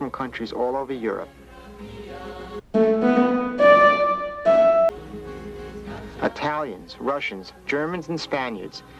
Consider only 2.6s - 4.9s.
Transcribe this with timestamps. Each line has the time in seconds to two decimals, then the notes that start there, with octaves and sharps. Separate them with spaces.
2.75 A3
3.03 B3
3.60 D5
4.46 E5